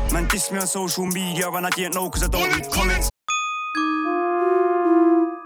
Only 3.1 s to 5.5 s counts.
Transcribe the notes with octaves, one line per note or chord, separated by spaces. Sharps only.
D#6 D#7
D#4 D6 G#6
F4
F#4
E4